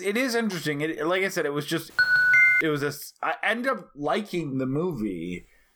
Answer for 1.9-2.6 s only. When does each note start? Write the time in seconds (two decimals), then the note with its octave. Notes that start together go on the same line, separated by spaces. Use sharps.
1.99 F#6
2.16 F#6
2.34 C7